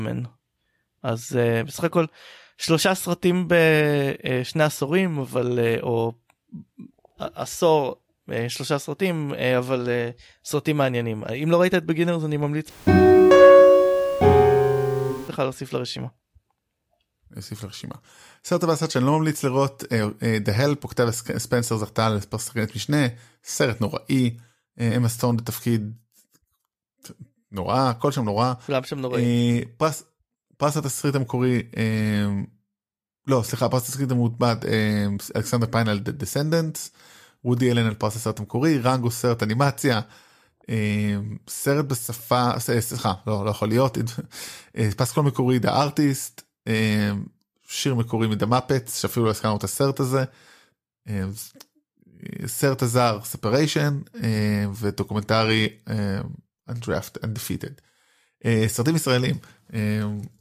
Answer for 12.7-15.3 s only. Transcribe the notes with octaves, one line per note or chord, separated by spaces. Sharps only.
D#4 F#4
C#5
C3 G#4 F#5